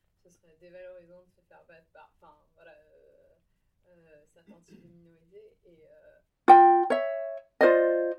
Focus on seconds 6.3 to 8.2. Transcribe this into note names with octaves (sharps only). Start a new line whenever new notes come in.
F4 G5
C#5 E5
F4 C5 D5 D#5